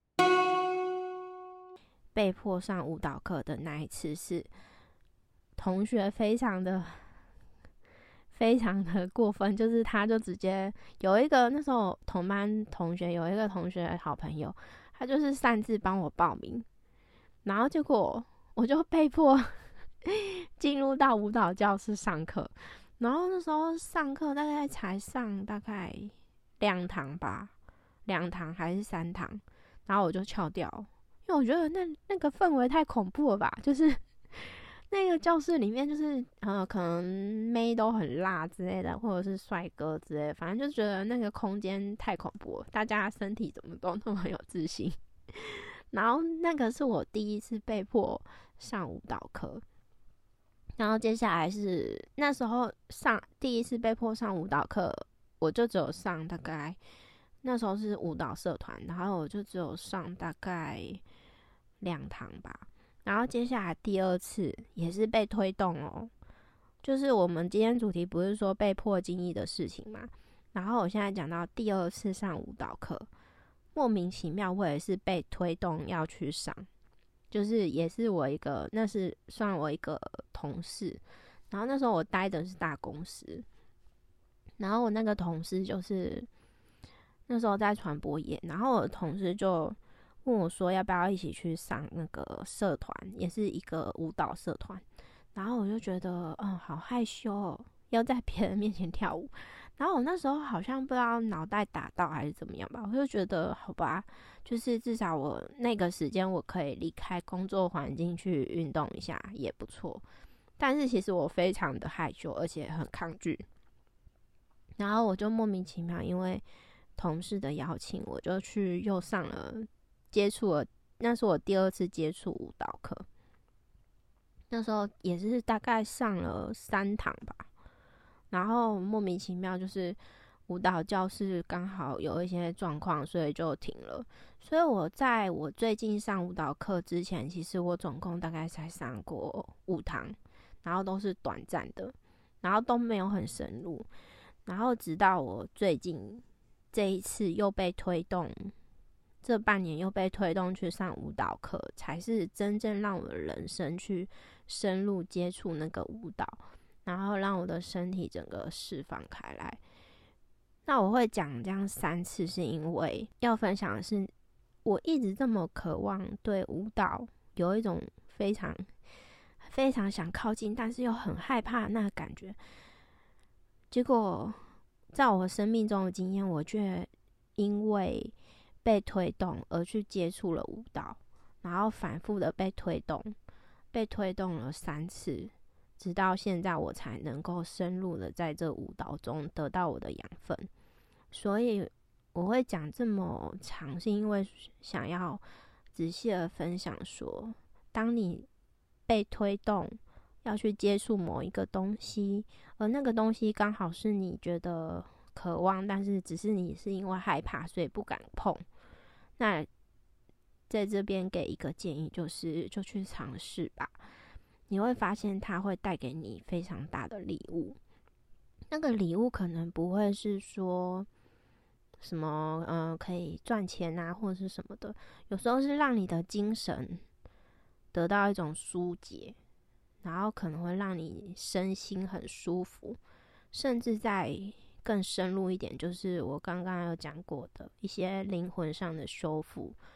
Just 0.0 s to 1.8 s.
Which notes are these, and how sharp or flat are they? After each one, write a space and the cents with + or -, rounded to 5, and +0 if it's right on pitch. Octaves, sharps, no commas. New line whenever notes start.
F#4 -10